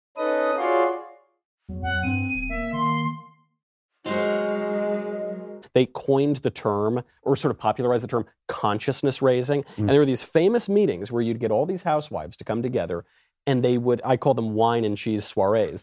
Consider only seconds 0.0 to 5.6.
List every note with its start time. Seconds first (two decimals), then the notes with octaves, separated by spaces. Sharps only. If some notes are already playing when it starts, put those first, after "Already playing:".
0.17 C#4 D#4 A4 B4 D#5 D#6
0.58 F4 F#4 G#4 C#5 D5 C6
1.69 E2 F#3
1.83 F2 F#5
2.03 G2 C4 D#7
2.34 D#1
2.49 A#3 E5
2.73 D#3 C6
4.06 F#3 G#3 F#4 A#4 C5 D#5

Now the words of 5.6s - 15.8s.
They coined the term, or sort of popularized the term, consciousness raising. And there were these famous meetings where you'd get all these housewives to come together. And they would, I call them wine and cheese soirees.